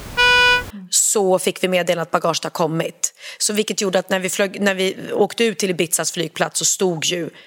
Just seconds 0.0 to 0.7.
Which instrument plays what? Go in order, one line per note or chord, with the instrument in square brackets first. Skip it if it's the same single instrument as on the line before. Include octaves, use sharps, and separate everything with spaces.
[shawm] B4